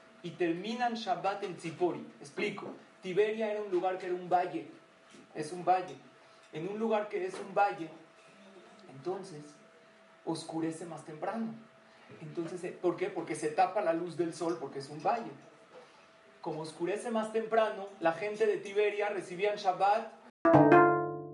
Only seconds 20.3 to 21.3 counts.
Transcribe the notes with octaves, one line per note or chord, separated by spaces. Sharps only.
E4
D3 D#4
F4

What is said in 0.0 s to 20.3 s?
y terminan Shabbat en Tzipori. Explico. Tiberia era un lugar que era un valle. Es un valle. en un lugar que es un valle, entonces oscurece más temprano. Entonces, eh, ¿por qué? Porque se tapa la luz del sol porque es un valle. Como oscurece más temprano, la gente de Tiberia recibía Shabbat